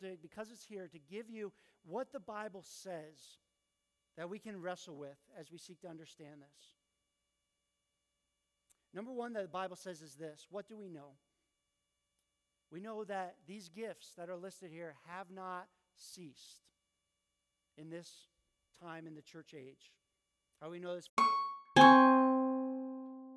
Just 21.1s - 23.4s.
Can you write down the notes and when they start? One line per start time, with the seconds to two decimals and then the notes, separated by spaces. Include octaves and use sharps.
21.18 C#6
21.76 C4 G#5 C#6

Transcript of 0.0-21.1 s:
to, because it's here, to give you what the Bible says that we can wrestle with as we seek to understand this. Number one that the Bible says is this What do we know? We know that these gifts that are listed here have not ceased in this time in the church age. How we know this?